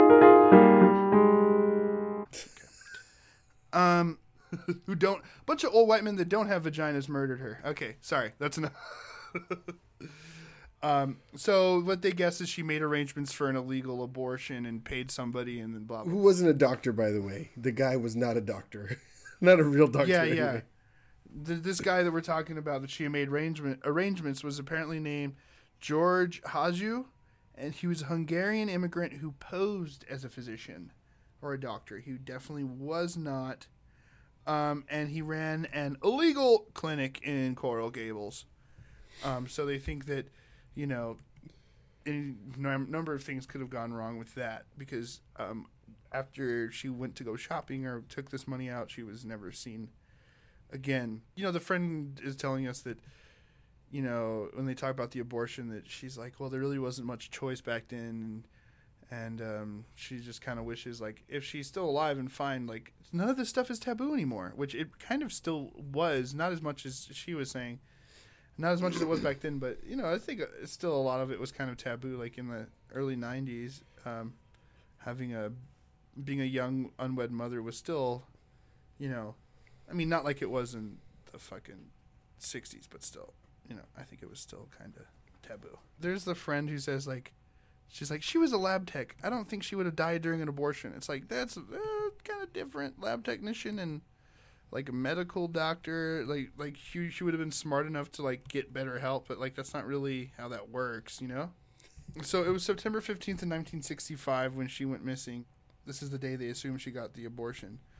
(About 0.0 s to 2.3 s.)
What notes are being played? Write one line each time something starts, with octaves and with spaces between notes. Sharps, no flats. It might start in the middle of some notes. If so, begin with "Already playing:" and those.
Already playing: D#4 F4 G#4
A#4
F4 G#4
G3 A#3
G3
G#3